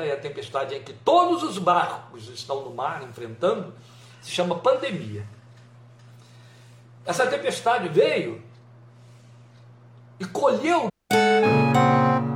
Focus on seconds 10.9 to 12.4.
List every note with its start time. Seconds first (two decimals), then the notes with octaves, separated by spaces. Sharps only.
11.11 G#3 A4 F#5
11.43 A#2 C#3 G#5
11.74 C4 F#5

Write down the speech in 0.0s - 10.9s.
é a tempestade em que todos os barcos estão no mar enfrentando, se chama pandemia. Essa tempestade veio e colheu